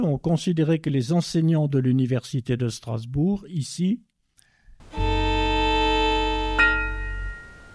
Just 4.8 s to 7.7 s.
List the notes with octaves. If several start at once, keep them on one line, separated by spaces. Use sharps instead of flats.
F#1 D#4 A4
F6 A#6 D#7